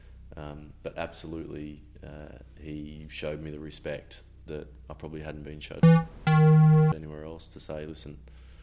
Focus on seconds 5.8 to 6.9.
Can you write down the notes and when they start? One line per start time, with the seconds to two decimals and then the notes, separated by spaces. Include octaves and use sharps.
5.83 E3
6.27 D#3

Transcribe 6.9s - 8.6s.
anywhere else. To say, listen,